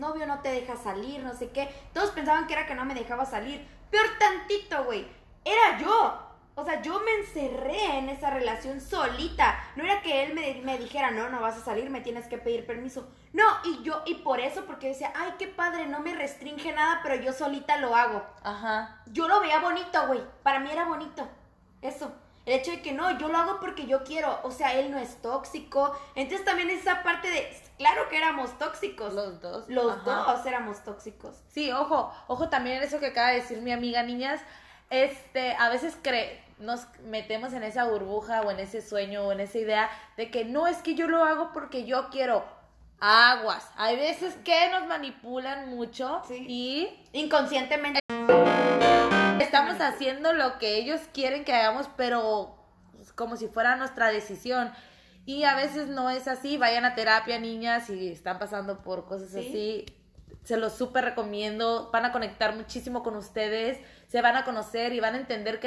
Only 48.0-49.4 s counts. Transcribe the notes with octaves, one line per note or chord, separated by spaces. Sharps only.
A#3
F3 C#4 D4 B4
G#3
B1 A#3 F4 D5
G3 D#4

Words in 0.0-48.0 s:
novio no te deja salir, no sé qué. Todos pensaban que era que no me dejaba salir. Peor tantito, güey. Era yo. O sea, yo me encerré en esa relación solita. No era que él me, me dijera, no, no vas a salir, me tienes que pedir permiso. No, y yo, y por eso, porque decía, ay, qué padre, no me restringe nada, pero yo solita lo hago Ajá. yo lo veía bonito, güey. Para mí era bonito. Eso. El hecho de que no, yo lo hago porque yo quiero. O sea, él no es tóxico. Entonces también esa parte de, claro que éramos tóxicos. Los dos. Los Ajá. dos éramos tóxicos. Sí, ojo, ojo también eso que acaba de decir mi amiga, niñas, este, a veces cre nos metemos en esa burbuja o en ese sueño o en esa idea de que no es que yo lo hago porque yo quiero aguas. Hay veces que nos manipulan mucho Sí. y Inconscientemente.